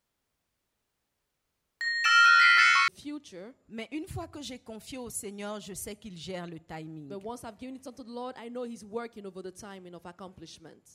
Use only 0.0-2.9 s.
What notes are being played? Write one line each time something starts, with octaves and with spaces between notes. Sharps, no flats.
A#6
E6 F6 A6 A#6 D7 E7
F#6 A#6 D#7
B6 C7 D7
E6 F#6 A6 C7 C#7 E7
C#6 C#7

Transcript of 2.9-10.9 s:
future. Mais une fois que j'ai confié au Seigneur, je sais qu'il gère le timing. But once I've given it unto the Lord, I know He's working over the timing of accomplishments.